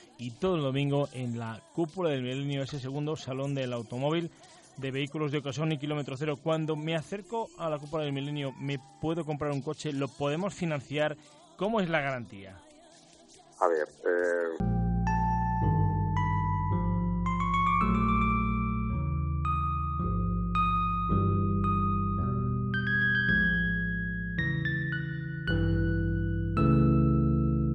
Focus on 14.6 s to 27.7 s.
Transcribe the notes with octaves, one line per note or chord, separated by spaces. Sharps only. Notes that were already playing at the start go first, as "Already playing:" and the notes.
Already playing: A#1 A#2 F3 G#3 G5
A5
G#1 G2 D#3
B5
A1 G#2 F3
C6
C#6
C#6
D6
A#1 A#2 F#3 A3 E6
D6
D6
D6
D#2 C#3 E3
D#6
A1 G#2 F3
D#6
G1 G2 E3 G3
D#6
E2 B2 G3
G6
G#6
G#6
G6
A#1 A2 F3 G#3 G#6
E2 C#3 E3 A#6
A6
F#6
A1 G2 E3 F#6
C#2 C#3 E3 A3 E6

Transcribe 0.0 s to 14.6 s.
y todo el domingo en la cúpula del milenio, ese segundo salón del automóvil de vehículos de ocasión y kilómetro cero. Cuando me acerco a la cúpula del milenio, ¿me puedo comprar un coche? ¿Lo podemos financiar? ¿Cómo es la garantía? A ver, eh,